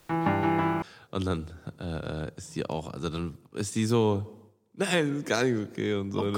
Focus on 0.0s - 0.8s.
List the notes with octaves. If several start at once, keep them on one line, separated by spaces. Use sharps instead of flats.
E3
G2
E3
E3 E4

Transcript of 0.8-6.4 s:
Und dann äh, ist die auch, also dann ist die so, nein, ist gar nicht okay und so. Oh ne?